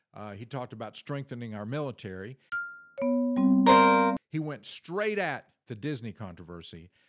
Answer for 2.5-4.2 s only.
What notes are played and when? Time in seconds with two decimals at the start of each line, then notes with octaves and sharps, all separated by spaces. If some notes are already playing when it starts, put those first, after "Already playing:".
2.52 F6
2.98 B3 C#5
3.36 G3 C4
3.66 A#4 C5 D5 F5
3.85 D5